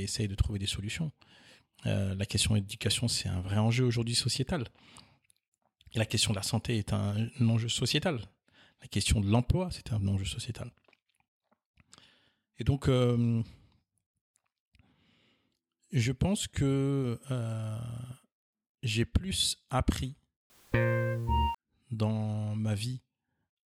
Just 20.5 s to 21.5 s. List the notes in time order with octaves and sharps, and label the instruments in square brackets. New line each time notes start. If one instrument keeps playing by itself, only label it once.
[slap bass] A#2 [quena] C5
[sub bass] D2 [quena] A#5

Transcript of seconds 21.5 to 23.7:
dans ma vie